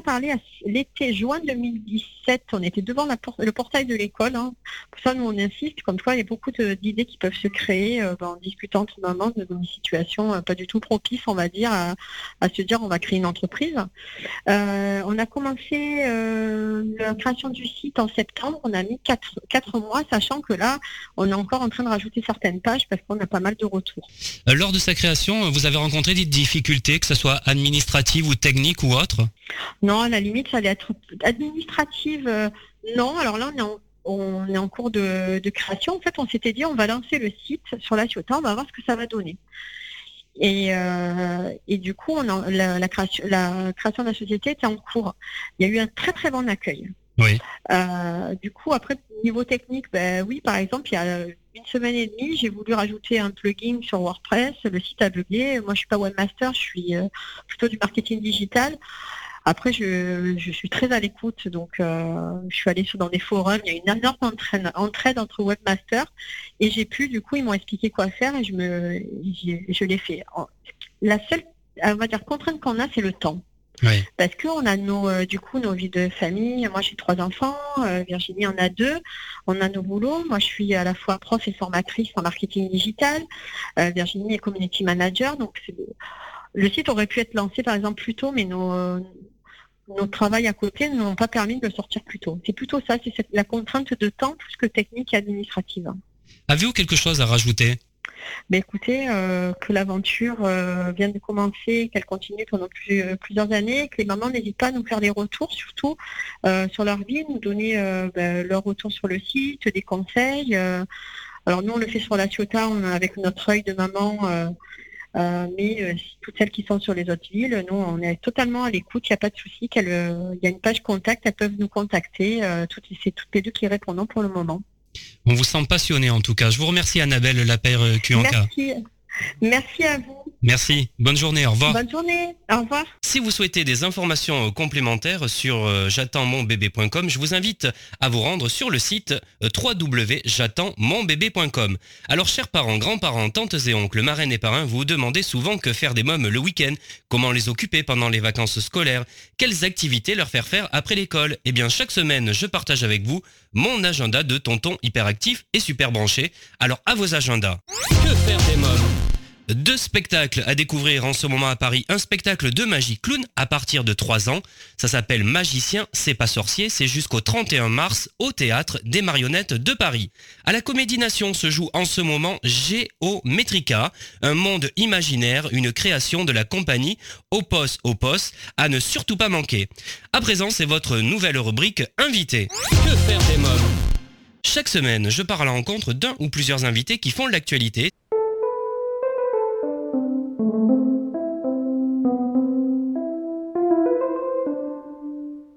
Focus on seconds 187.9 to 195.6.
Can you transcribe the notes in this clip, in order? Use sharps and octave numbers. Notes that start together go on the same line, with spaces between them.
A4
B4
C5
B4
A4
D4
C4
A3
G#3
A3
C4
E4
C4
B3
C4
E4
F4
E4
B4
C5
C5
D4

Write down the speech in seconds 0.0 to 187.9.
parler à l'été juin 2017. On était devant le portail de l'école. Hein. Pour ça, nous, on insiste. Comme quoi, il y a beaucoup d'idées qui peuvent se créer euh, en discutant tout moment de une situation euh, pas du tout propice, on va dire, à, se dire on va créer une entreprise. on a commencé la création du site en septembre. On a mis quatre mois, sachant que là, on est encore en train de rajouter certaines pages parce qu'on a pas mal de retours lors de sa création, vous avez rencontré des difficultés, que ce soit administratives ou techniques ou autres Non, à la limite, ça allait être administrative. Euh, non, alors là, on est en, cours de, création. En fait, on s'était dit, on va lancer le site sur la Ciotat, on va voir ce que ça va donner. Et, euh, du coup, la, création, la création de la société était en cours. Il y a eu un très très bon accueil. Oui. Euh, du coup, après, niveau technique, ben oui, par exemple, il y a une semaine et demie, j'ai voulu rajouter un plugin sur WordPress. Le site a bugué. Moi, je suis pas webmaster, je suis euh, plutôt du marketing digital. Après, je, suis très à l'écoute, donc euh, je suis allée sur dans des forums. Il y a une énorme entraide, entraide entre webmasters et j'ai pu, du coup, ils m'ont expliqué quoi faire et je me, je l'ai fait. La seule, on va dire, contrainte qu'on a, c'est le temps. Parce qu'on a nos, euh, du coup, nos vies de famille. Moi, j'ai trois enfants. Euh, Virginie en a deux. On a nos boulots. Moi, je suis à la fois prof et formatrice en marketing digital. Euh, Virginie est community manager. Donc, le site aurait pu être lancé, par exemple, plus tôt, mais nos, nos travail à côté ne nous ont pas permis de le sortir plus tôt. C'est plutôt ça, c'est la contrainte de temps plus que technique et administrative. Avez-vous quelque chose à rajouter? Mais écoutez, euh, que l'aventure euh, vient de commencer, qu'elle continue pendant euh, plusieurs années, que les mamans n'hésitent pas à nous faire des retours, surtout sur leur vie, nous donner ben, leur retour sur le site, des conseils. alors nous, on le fait sur la Ciota, avec notre œil de maman. mais toutes celles qui sont sur les autres villes, nous, on est totalement à l'écoute. Il n'y a pas de souci. Il y a une page contact. Elles peuvent nous contacter. c'est toutes les deux qui répondons pour le moment. On vous sent passionné en tout cas. Je vous remercie Annabelle Lapère Cuanca. Merci. Merci à vous. Merci. Bonne journée. Au revoir. Bonne journée. Au revoir. Si vous souhaitez des informations euh, complémentaires sur euh, j'attends-mon-bébé.com, je vous invite à vous rendre sur le site euh, www.j'attends-mon-bébé.com. Alors, chers parents, grands-parents, tantes et oncles, marraines et parrains, vous demandez souvent que faire des mômes le week-end, comment les occuper pendant les vacances scolaires, quelles activités leur faire faire après l'école? Eh bien, chaque semaine, je partage avec vous mon agenda de tonton hyperactif et super branché. Alors, à vos agendas. Que faire des mômes? Deux spectacles à découvrir en ce moment à Paris. Un spectacle de magie clown à partir de 3 ans. Ça s'appelle Magicien, c'est pas sorcier. C'est jusqu'au 31 mars au théâtre des marionnettes de Paris. À la Comédie Nation se joue en ce moment Géométrica, un monde imaginaire, une création de la compagnie Opos Opos à ne surtout pas manquer. À présent, c'est votre nouvelle rubrique Invité. Que faire des mômes chaque semaine, je pars à la rencontre d'un ou plusieurs invités qui font l'actualité.